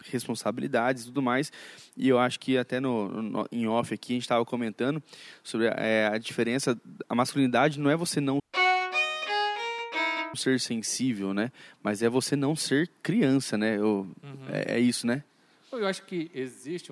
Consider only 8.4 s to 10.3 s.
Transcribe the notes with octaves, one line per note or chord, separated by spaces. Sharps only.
F#4 F#5
D#5
G#4
A#4
D#4 E4